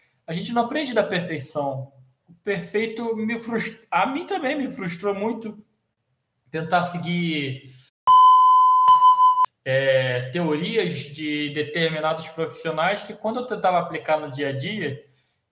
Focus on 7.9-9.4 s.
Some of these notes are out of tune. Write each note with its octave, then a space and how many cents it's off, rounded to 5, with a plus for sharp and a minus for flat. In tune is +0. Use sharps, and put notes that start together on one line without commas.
B5 +45
B5 +35